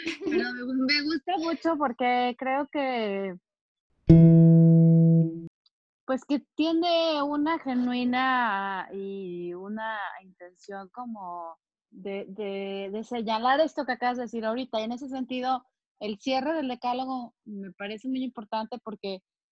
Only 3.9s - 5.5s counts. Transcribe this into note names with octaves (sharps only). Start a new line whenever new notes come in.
E3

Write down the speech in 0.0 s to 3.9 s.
pero me, gusta mucho porque creo que,